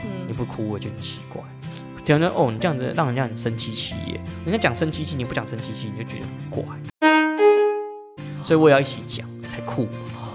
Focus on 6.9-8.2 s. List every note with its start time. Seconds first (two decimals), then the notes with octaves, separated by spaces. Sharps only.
7.02 D#4
7.38 G#4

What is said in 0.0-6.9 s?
你嗯，不哭我就很奇怪。听人哦，你这样子让人家很生气气耶。人家讲生气气，你不讲生气气，你就觉得很怪。